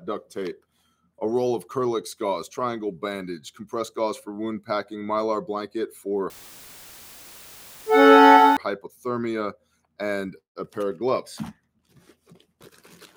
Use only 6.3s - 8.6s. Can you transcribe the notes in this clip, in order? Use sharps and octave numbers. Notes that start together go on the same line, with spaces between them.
C#4 A4 F#5